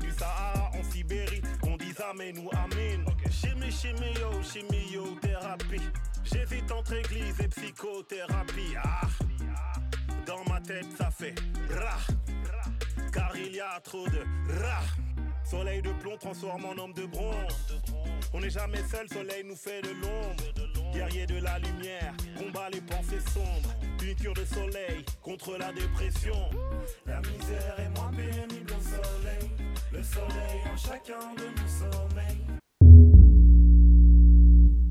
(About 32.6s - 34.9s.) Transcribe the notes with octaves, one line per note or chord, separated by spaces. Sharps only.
E2
A#1